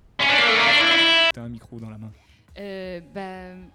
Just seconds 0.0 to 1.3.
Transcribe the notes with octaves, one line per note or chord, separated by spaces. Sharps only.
C#4
D4
A#3
A3
A#3
D4
E4
E4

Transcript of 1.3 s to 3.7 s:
T'as un micro dans la main. Euh, bah,